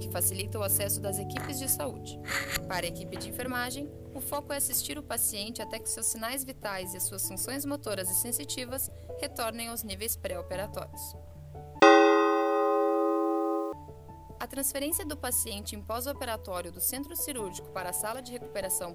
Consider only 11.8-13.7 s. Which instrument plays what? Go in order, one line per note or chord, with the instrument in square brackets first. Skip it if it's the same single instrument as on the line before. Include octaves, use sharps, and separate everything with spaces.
[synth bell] E4 G#4 C#5 G5 C6 D#6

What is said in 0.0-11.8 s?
que facilita o acesso das equipes de saúde. Para a equipe de enfermagem, o foco é assistir o paciente até que seus sinais vitais e suas funções motoras e sensitivas retornem aos níveis pré-operatórios.